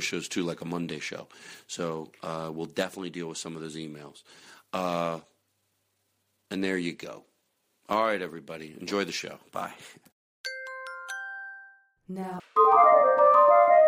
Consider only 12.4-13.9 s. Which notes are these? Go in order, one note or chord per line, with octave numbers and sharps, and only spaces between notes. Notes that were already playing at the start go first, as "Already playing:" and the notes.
A4 C6 D#6
G5
F5 A#5 D6
D#5
D5
C5
D5 A#5 D6
C6 D#6
F5
D#5